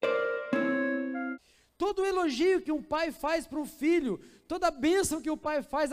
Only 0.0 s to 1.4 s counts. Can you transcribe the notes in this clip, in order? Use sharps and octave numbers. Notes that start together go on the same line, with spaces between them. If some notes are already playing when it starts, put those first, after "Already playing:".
A#4 C5 D5
C4 E4 C#5
F5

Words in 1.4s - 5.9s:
Todo elogio que um pai faz para um filho, toda bênção que o pai faz,